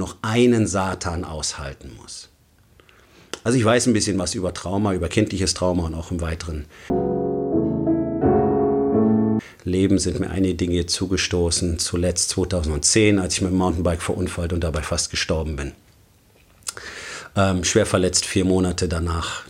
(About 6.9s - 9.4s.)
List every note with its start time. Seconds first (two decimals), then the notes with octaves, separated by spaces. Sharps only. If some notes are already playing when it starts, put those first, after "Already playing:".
Already playing: C#2 C#3 F#3 B3
7.51 E2 C#3 A3 E4
7.86 E4
8.21 C#2 C#3 A3 F#4
8.92 A2 A3